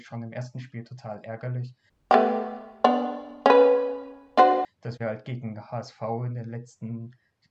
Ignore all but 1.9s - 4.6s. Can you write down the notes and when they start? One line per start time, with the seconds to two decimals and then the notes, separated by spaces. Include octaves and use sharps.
2.11 A3 B3 G4
2.84 B3 D4
3.46 C#4 B4
4.37 D4 F#4 C5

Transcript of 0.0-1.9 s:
schon im ersten Spiel total ärgerlich,